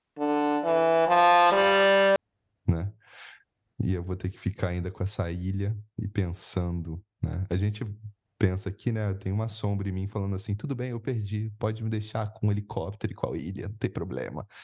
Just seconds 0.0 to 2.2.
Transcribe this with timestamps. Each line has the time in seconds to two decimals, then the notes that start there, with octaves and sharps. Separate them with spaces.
0.19 D3
0.64 E3
1.08 F3
1.52 G3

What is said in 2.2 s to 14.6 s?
né? E eu vou ter que ficar ainda com essa ilha e pensando, né? A gente pensa aqui, né? Tem uma sombra em mim falando assim: tudo bem, eu perdi, pode me deixar com um helicóptero e com a ilha, não tem problema,